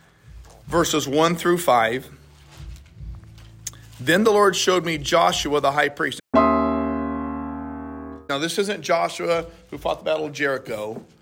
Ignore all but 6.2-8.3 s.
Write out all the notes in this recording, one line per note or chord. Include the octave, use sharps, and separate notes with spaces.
D#2 C#4 E5 C6 D#6